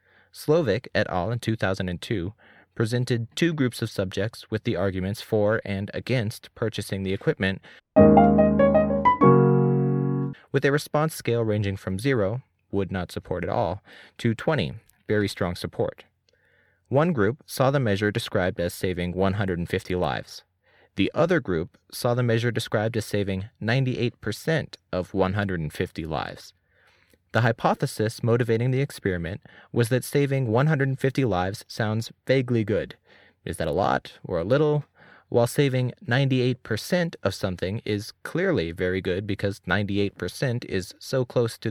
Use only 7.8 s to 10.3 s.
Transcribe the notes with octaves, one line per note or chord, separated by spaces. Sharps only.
D#2 D#3 G#3 C#4 D#5
F5
D#5
C#5
D#5
C#5
B5
C#3 F#3 A#3 C#4 C#6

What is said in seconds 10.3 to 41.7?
with a response scale ranging from 0, would not support at all, to 20, very strong support. One group saw the measure described as saving 150 lives. The other group saw the measure described as saving 98% of 150 lives. The hypothesis motivating the experiment was that saving 150 lives sounds vaguely good. Is that a lot or a little? While saving 98% of something is clearly very good because 98% is so close to